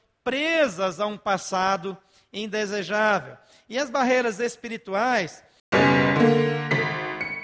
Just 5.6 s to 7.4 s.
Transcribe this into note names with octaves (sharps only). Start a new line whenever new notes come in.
F#1 B1 G3 B3 C#4
D3 A#3
G#1 B6
C#7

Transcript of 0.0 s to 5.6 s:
presas a um passado indesejável. E as barreiras espirituais